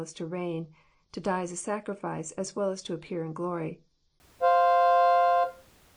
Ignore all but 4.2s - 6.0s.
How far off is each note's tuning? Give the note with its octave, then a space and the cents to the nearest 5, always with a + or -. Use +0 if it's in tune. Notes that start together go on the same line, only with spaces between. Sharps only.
C5 +0 F5 +0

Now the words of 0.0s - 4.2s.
as to reign, to die as a sacrifice as well as to appear in glory.